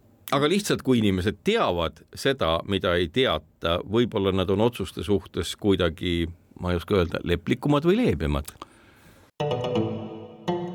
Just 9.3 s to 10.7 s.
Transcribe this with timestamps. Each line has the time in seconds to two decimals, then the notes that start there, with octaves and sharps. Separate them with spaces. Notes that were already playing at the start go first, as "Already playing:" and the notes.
9.40 D3
9.51 B2
9.64 B2
9.76 A2
10.48 F3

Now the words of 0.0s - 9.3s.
aga lihtsalt, kui inimesed teavad seda, mida ei teata, võib-olla nad on otsuste suhtes kuidagi, ma ei oska öelda, leplikumad või leebemad